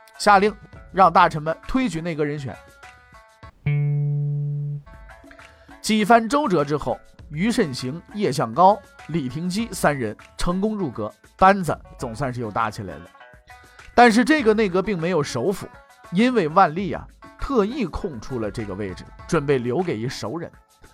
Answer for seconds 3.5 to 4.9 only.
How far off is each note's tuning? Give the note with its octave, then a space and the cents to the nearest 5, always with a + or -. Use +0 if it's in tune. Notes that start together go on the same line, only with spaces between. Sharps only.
D3 -20